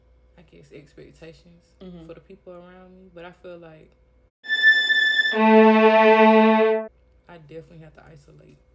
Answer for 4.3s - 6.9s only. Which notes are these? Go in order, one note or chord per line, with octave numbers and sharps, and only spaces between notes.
A6
A3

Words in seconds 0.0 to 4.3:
I guess, expectations Mhm. for the people around me. But I feel like